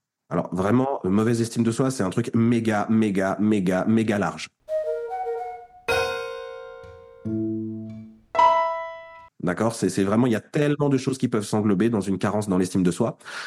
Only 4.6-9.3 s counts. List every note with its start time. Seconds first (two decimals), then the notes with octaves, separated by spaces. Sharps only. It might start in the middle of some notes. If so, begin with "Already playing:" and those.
4.69 D#5
4.85 A#4
5.10 F#5
5.25 A#4
5.37 F#5
5.89 A#4 C5 F#5 D#7
7.25 A2
8.35 E5 B5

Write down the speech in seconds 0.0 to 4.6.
Alors, vraiment, mauvaise estime de soi, c'est un truc méga, méga, méga, méga large.